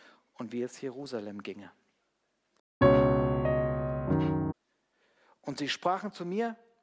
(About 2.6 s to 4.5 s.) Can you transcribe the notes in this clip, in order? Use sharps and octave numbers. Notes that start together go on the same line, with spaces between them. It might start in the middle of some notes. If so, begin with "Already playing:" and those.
C#2 B2 C#5
D#5
F#2 D#3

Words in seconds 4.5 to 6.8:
Und sie sprachen zu mir,